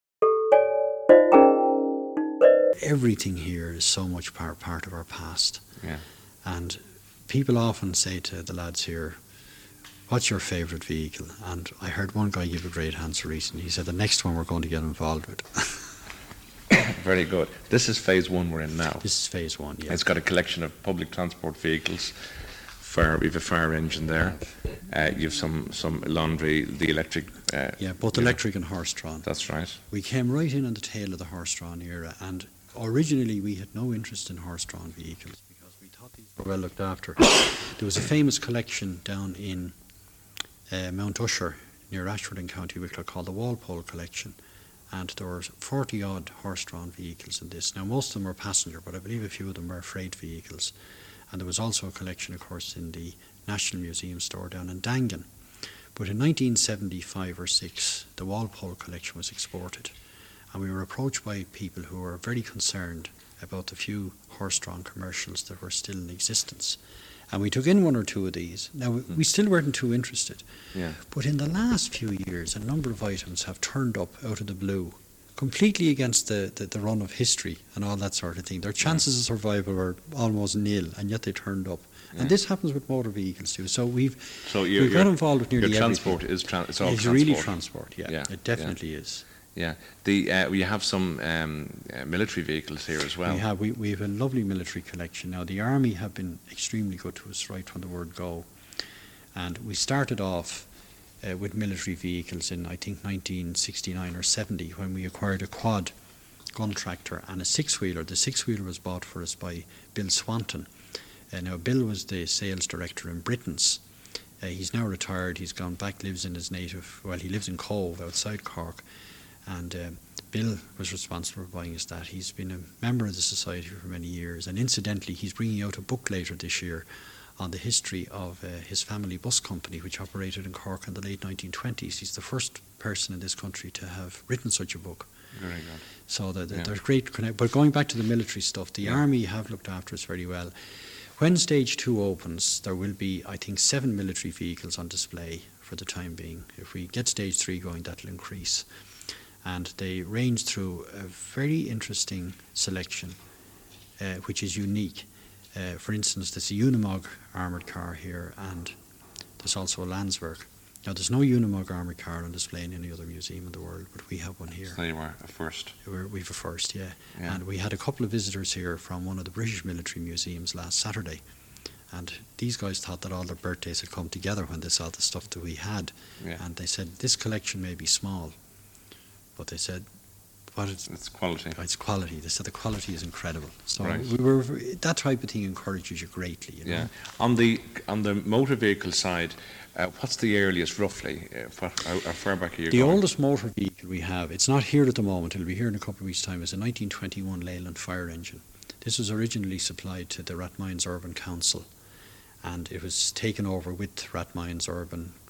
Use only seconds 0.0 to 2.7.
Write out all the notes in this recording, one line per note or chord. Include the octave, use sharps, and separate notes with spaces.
G4 A4
C#5 D5 G#5
D#4 F4 C5 D5 D#5 F5
C#4 D#4 G#4 A#4 G5 A#5
D#4
B4 C5 D5 D#5